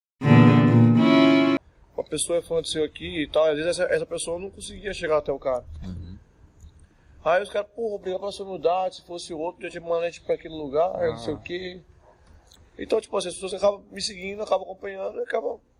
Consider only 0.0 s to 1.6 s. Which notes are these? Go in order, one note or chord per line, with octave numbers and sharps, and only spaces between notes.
E2 A#2 D3
A#2
C#4 E4 F4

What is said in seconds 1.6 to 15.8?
Uma pessoa é fã do seu aqui e tal, e às vezes essa, essa pessoa não conseguia chegar até o cara. Aí os caras, porra, obrigado pela sua humildade, se fosse outro, já tinha manete pra aquele lugar, não sei o que. Então, tipo assim, as pessoas acabam me seguindo, acabam acompanhando, e acabam